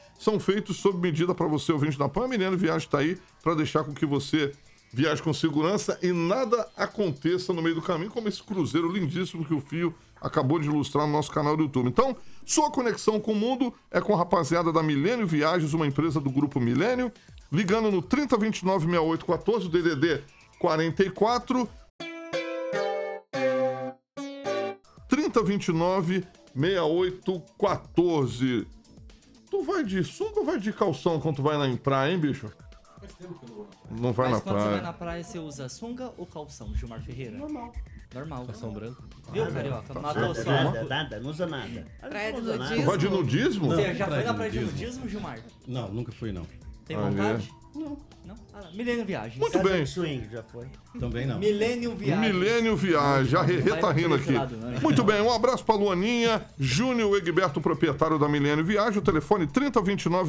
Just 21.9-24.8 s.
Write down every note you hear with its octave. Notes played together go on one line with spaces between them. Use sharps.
E4
E4 B4 C5
G3 A4
B2 C4
C#4
A2 G4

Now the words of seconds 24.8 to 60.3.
3029 6814. Tu vai de sunga ou vai de calção quando tu vai na praia, hein, bicho? Não vai Mas na quando você vai praia. na praia, você usa sunga ou calção, Gilmar Ferreira? Normal. Normal. Calção branco. Viu, Nada. Carioca? Tá Matou. Nada, nada, não usa nada. Praia de nudismo. Vai de nudismo? Você já praia foi na praia de nudismo. Gilmar? Não, nunca fui, não. Tem Olha. vontade? Não. Não? Ah. Milênio Viagens. Muito Casa bem. swing já foi. Também não. Milênio Viagens. Milênio Viagem, a Rerê tá rindo aqui. lado, né? Muito bem, um abraço pra Luaninha, Júnior Egberto, proprietário da Milênio Viagem, o telefone 3029